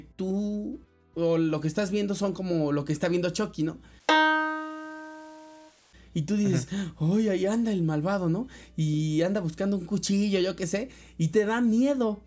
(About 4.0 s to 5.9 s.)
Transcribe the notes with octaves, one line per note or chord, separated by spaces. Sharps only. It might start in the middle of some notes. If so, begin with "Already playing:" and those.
D#4